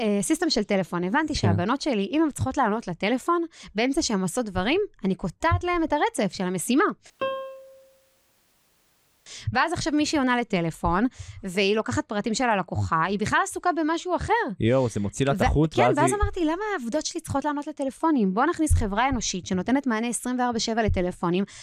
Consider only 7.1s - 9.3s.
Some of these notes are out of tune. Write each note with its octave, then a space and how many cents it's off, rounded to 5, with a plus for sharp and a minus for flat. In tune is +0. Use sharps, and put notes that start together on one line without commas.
C5 +35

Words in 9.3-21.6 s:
ואז עכשיו מישהי עונה לטלפון, והיא לוקחת פרטים של הלקוחה, היא בכלל עסוקה במשהו אחר. יואו זה מוציא לה את החוט כן, ואז אמרתי, למה העבודות שלי צריכות לענות לטלפונים? בוא נכניס חברה אנושית שנותנת מענה 24/7 לטלפונים,